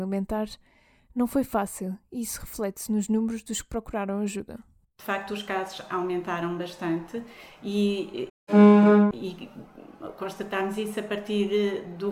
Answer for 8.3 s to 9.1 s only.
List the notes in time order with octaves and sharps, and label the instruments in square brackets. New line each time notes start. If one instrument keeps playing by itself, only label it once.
[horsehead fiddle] G#3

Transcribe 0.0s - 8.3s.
alimentar, não foi fácil e isso reflete-se nos números dos que procuraram ajuda. De facto, os casos aumentaram bastante e,